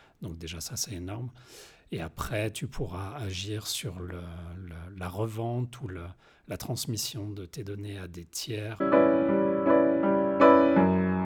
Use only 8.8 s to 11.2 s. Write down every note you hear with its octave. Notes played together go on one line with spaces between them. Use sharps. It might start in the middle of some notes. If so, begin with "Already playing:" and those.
Already playing: G3 C#4 E4
C#4 E4 B4 D5
G3
C#4 E4 B4 D5
G3
C#4 E4 B4 D5
F#2